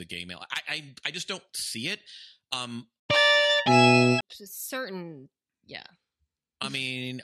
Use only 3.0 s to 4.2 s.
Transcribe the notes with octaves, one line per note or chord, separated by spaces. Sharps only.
D5 A#5 A6
B2 E5 G#5 E7